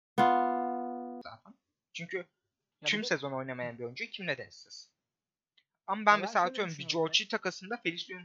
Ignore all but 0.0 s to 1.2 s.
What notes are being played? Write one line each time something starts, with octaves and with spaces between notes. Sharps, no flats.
B3 F4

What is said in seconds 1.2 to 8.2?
zaten. Çünkü Ya tüm de- sezon oynamayan bir oyuncuyu kim ne densiz. Ama ben ben mesela atıyorum bir. Georgie takasında Felicia'nın